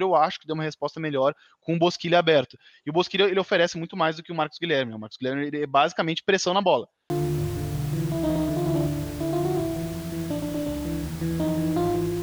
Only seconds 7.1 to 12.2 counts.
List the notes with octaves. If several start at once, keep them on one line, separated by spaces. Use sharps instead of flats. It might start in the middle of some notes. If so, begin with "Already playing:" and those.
Already playing: D3 F4
D#2
G#1
D3
B1
E3
C#2 E4
D#4
E3
D#4
D3 E4
F4
D2 E4
D4
G#1
D3
D3 E4
F4
F2
F#4
A1 E4
E3
F2
E3
A1 D4
D4
E3
D4
C#2 D4
E3
D#2
E3
F2 D#4
E3
G#1 F4
E3